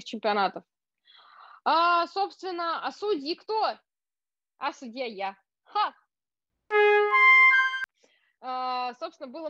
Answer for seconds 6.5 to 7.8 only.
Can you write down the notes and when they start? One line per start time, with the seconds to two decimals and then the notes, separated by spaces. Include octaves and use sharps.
6.71 G#4
7.13 C6
7.52 G6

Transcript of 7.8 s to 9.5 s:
А, собственно, было